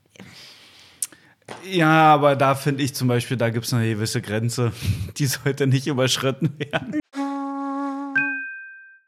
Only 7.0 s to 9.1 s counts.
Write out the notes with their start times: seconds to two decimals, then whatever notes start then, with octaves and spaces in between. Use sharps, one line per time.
7.15 C#4
8.16 G6 D#7